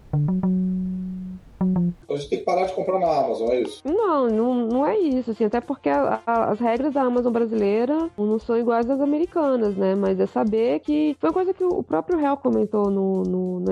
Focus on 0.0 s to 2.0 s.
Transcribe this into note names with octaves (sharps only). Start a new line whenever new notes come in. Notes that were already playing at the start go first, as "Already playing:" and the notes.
D3
F#3
F#3
F#3
F3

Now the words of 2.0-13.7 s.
Então a gente tem que parar de comprar na Amazon, é isso? Não, não, não é isso, assim, até porque a- a- as regras da Amazon brasileira não são iguais às americanas, né? Mas é saber que foi uma coisa que o próprio réu comentou no, no, no